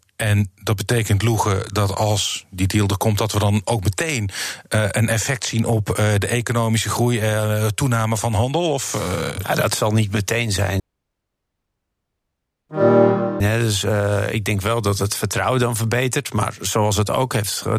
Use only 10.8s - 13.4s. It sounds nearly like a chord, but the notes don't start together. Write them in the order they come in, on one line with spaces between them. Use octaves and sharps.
D#3 G3 A#2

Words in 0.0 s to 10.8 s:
en dat betekent, Loegen, dat als die deal er komt, dat we dan ook meteen uh, een effect zien op uh, de economische groei, uh, toename van handel? Of, ja, dat zal niet meteen zijn.